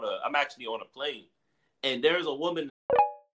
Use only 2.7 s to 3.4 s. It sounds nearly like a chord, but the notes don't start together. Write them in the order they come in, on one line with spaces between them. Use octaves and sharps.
C#5 B4 D5 G#5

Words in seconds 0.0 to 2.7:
a, I'm actually on a plane, and there's a woman